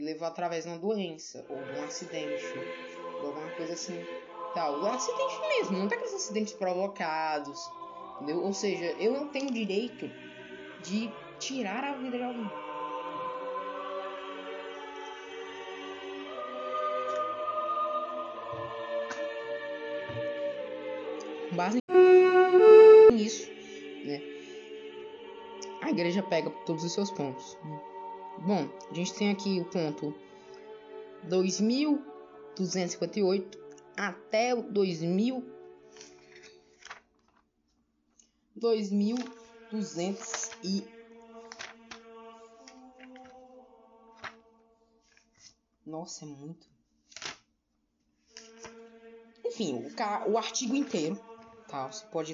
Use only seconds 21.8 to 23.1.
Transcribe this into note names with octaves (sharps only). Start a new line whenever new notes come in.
F#4
A4